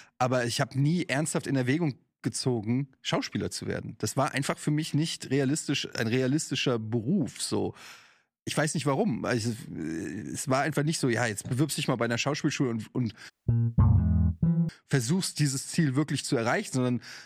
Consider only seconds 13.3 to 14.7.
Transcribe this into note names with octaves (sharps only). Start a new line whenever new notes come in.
A#2
C2 F#2 A#2 A3
E2 G#2 G#3
E3 F3